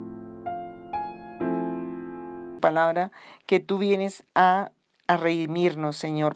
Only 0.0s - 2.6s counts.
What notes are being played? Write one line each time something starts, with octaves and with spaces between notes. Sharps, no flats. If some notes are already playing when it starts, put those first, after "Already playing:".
Already playing: A2 F3 A3 C4 E4
F5
G#5
F3 A3 C4 E4